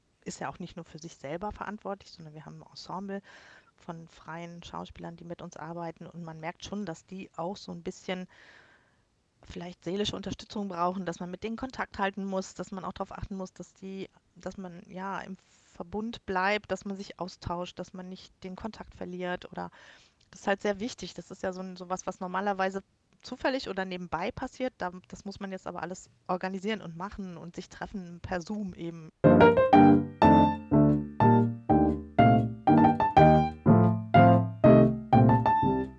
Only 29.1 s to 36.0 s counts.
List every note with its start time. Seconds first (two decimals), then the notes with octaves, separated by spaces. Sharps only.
29.24 G2 F3 A#3 D#4 C5
29.41 A#4
29.57 C5
29.73 G2 D3 G3 A#3 G5
30.22 F2 D#3 A3 D4 A5
30.71 D2 D3 A3 D4
31.20 A#2 G3 A#3 D#4 A5
31.69 D#2 D#3 A3 D4 G5
32.18 C2 A#2 A3 C4 D#4 F5
32.67 G2 D#3 A#3 D#4 G5
32.78 A5
32.84 G5
33.00 A5
33.17 D#2 D#3 A#3 D#4 G5
33.66 A2 F3 A3
34.14 A2 F3 C4 F5
34.64 C2 C3 D#3 A3 D#5
35.13 C2 A#2 A3 C4 G5
35.29 A5
35.46 A5
35.62 C2 C3 G3